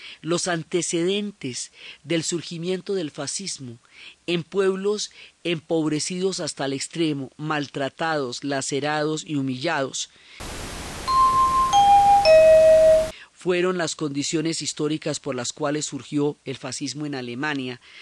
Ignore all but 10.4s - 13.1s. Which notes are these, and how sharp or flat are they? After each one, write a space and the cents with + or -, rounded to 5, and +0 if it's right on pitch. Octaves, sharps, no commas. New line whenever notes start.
C6 +5
G5 +45
D#5 +35